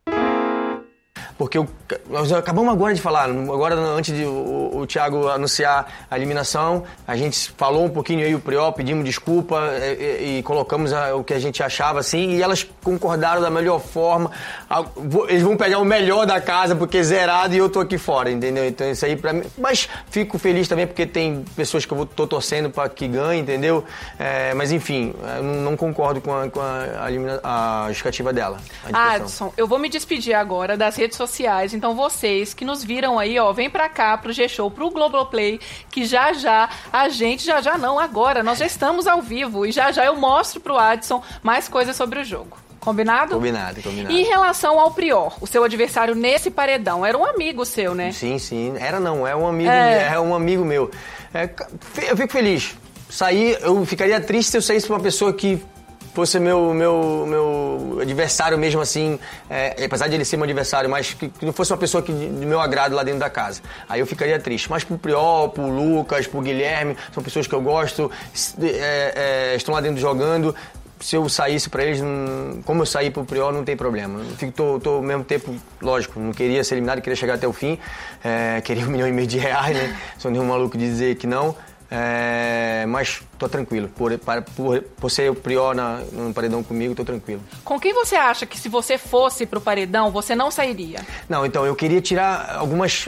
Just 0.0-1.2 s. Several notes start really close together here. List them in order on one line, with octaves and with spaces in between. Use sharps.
E4 G#4 A#3 C4 A#4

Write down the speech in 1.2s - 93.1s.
porque eu, nós acabamos agora de falar, agora antes de o, o Thiago anunciar a eliminação, a gente falou um pouquinho aí o Prió, pedimos desculpa e, e, e colocamos a, o que a gente achava assim, e elas concordaram da melhor forma. Eles vão pegar o melhor da casa porque é zerado e eu tô aqui fora, entendeu? Então isso aí para mim, mas fico feliz também porque tem pessoas que eu tô torcendo para que ganhem, entendeu? É, mas enfim, não concordo com a, com a, a justificativa dela. Adson, eu vou me despedir agora das redes sociais, então vocês que nos viram aí, ó, vem pra cá pro G-Show, pro Globoplay, que já já, a gente, já já não, agora, nós já estamos ao vivo e já já eu mostro pro Adson mais coisas sobre o jogo. Combinado? Combinado, combinado. E em relação ao Prior, o seu adversário nesse paredão, era um amigo seu, né? Sim, sim. Era não, é um amigo, é, é um amigo meu. É, eu fico feliz. Sair, eu ficaria triste se eu saísse pra uma pessoa que fosse meu, meu, meu adversário mesmo assim, é, apesar de ele ser meu adversário, mas que, que não fosse uma pessoa que, de meu agrado lá dentro da casa. Aí eu ficaria triste. Mas pro Priol, pro Lucas, pro Guilherme, são pessoas que eu gosto, é, é, estão lá dentro jogando. Se eu saísse para eles, como eu saí pro Priol, não tem problema. Eu fico, tô ao mesmo tempo, lógico, não queria ser eliminado, queria chegar até o fim. É, queria um milhão e meio de reais, né? Sou nenhum maluco de dizer que não. É, mas tô tranquilo. Por, por, por ser o prior na, no paredão comigo, tô tranquilo. Com quem você acha que se você fosse pro paredão, você não sairia? Não, então, eu queria tirar algumas.